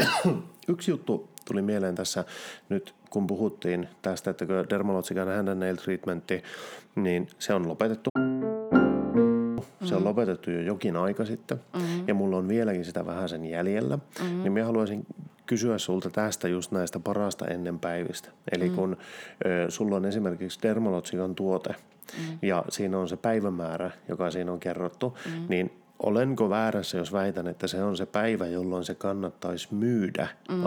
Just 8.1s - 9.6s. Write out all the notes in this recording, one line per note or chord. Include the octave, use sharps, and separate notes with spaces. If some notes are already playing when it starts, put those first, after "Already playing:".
C3 F6
A3
D2 D3 G3 C4 F4 F6
A#2 A#3